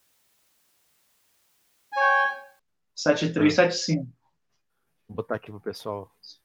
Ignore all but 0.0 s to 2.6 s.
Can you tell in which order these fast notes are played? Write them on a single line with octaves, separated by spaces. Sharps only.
G#5 C#5 G5